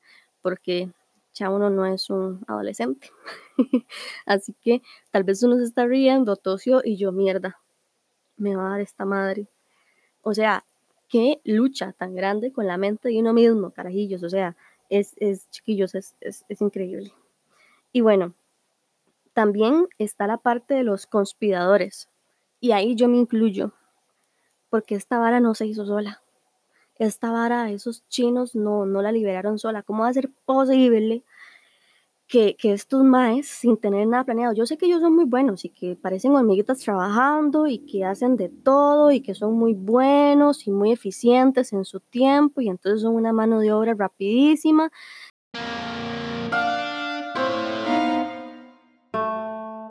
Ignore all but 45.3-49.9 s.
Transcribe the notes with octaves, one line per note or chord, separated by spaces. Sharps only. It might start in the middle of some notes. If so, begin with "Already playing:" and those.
F2 A#3
D4 F5 F#5
C4 E4 C5 C#5
B3 D#4 F5
A3